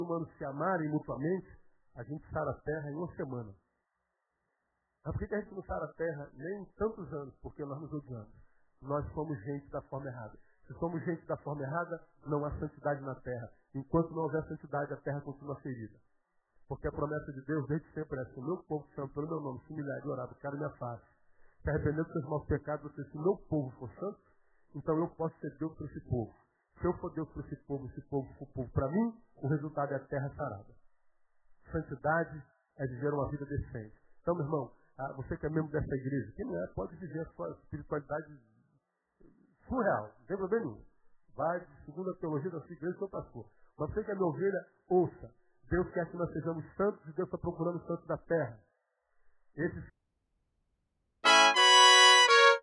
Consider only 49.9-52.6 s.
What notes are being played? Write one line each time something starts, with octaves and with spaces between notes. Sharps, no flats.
A2 C#4 E5 G#5 B5
F#4 B4 C#5 B5
A#4 C#5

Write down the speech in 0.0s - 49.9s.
humanos se amarem mutuamente, a gente sara a terra em uma semana. Mas por que a gente não sara a terra nem em tantos anos? Porque nós nos odiamos. Nós somos gente da forma errada. Se somos gente da forma errada, não há santidade na terra. Enquanto não houver santidade, a terra continua ferida. Porque a promessa de Deus desde sempre é o meu povo santo pelo meu nome se humilhar e orar, buscar minha face, se arrepender dos seus maus pecados, você, se o meu povo for santo, então eu posso ser Deus para esse povo. Se eu for Deus para esse povo, esse povo for povo para mim, o resultado é a terra sarada. Santidade é viver uma vida decente. Então, meu irmão, ah, você que é membro dessa igreja, quem não é, pode viver a sua espiritualidade surreal, não tem problema nenhum. Vai segundo a teologia da sua igreja, seu pastor. Mas você que é minha ovelha, ouça. Deus quer que nós sejamos santos e Deus está procurando santos da terra. Esses